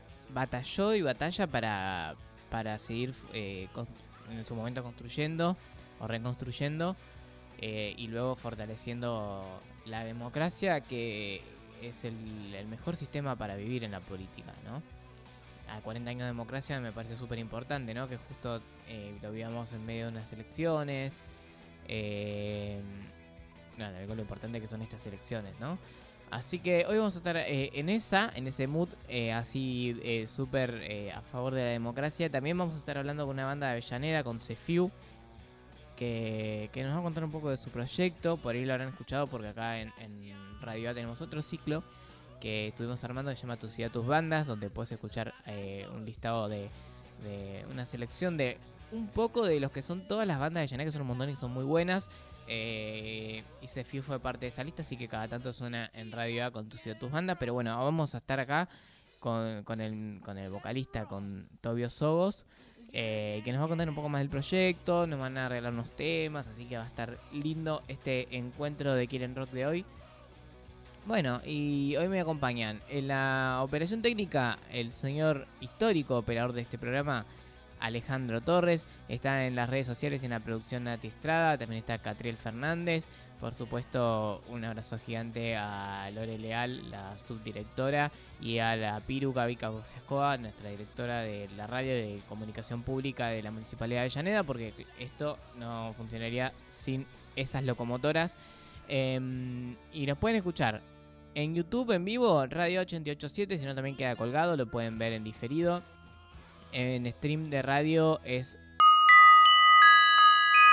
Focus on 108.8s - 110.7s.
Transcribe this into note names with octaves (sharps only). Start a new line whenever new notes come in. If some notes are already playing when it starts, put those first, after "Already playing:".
Already playing: D#6
B6
F#7
G#6
D#6
D#7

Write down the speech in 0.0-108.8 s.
batalló y batalla para, para seguir eh, en su momento construyendo o reconstruyendo eh, y luego fortaleciendo la democracia que es el mejor sistema para vivir en la política, ¿no? A 40 años de democracia me parece súper importante, ¿no? Que justo eh, lo vivamos en medio de unas elecciones. Eh, algo lo importante que son estas elecciones, ¿no? Así que hoy vamos a estar eh, en esa, en ese mood eh, así súper a favor de la democracia. También vamos a estar hablando con una banda de Avellaneda, con Cefiu, que, que nos va a contar un poco de su proyecto. Por ahí lo habrán escuchado porque acá en, en Radio A tenemos otro ciclo que estuvimos armando se llama Tu Ciudad, Tus Bandas, donde puedes escuchar eh, un listado de, de una selección de un poco de los que son todas las bandas de Llané, que son un montón y son muy buenas. Eh, y Cefiu fue parte de esa lista, así que cada tanto suena en Radio A con Tu Ciudad, Tus Bandas. Pero bueno, vamos a estar acá con, con, el, con el vocalista, con Tobio Sobos. eh, que nos va a contar un poco más del proyecto, nos van a arreglar unos temas, así que va a estar lindo este encuentro de Quieren Rock de hoy. Bueno, y hoy me acompañan en la operación técnica el señor histórico operador de este programa, Alejandro Torres. Está en las redes sociales en la producción Nati Estrada. También está Catriel Fernández. Por supuesto, un abrazo gigante a Lore Leal, la subdirectora, y a la Piru Gavica Boxiascoa, nuestra directora de la radio de comunicación pública de la Municipalidad de Avellaneda, porque esto no funcionaría sin esas locomotoras. Em, y nos pueden escuchar en YouTube en vivo, Radio 887, si no también queda colgado, lo pueden ver en diferido. En stream de radio es